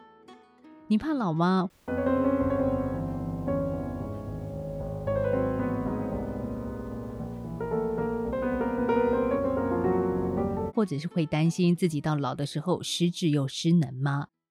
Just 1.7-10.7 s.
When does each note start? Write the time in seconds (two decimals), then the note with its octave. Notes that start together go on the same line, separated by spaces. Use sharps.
1.88 F2 B3 B4
1.98 C#5
2.06 C4 C5
2.15 C#3
2.24 C#4 C#5
2.41 G1 C5
2.50 C#5
2.59 C4 C5
2.68 G1
2.94 E3
3.20 E3
3.47 E2 C#4 C#5
3.73 E3
4.00 G#2
4.27 G#1
4.53 G#1
4.80 G#1
5.07 G#2 C#5
5.16 C5
5.24 B4
5.32 F#3 C4 C5
5.59 A1 B3 B4
5.86 G#2
6.12 C2
6.40 A#2
6.65 C2
6.92 A#2
7.19 A#1
7.45 E3
7.60 A#4
7.71 A#1 A3 A4
7.98 A#1 A#3 A#4
8.24 C2
8.33 C5
8.42 B3 B4
8.51 C2
8.61 A#3 A#4
8.77 A#2 B3 B4
8.89 A#4
8.96 B3 B4
9.04 C2
9.13 C4 C5
9.31 F#2 C#4 C#5
9.44 C4 C5
9.57 F#2 A#3 A#4
9.71 F3 F4
9.84 F3 F#3 F#4
10.11 F#1
10.37 D#2 G3 G4
10.57 A4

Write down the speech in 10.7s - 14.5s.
或者是会担心自己到老的时候失智又失能吗？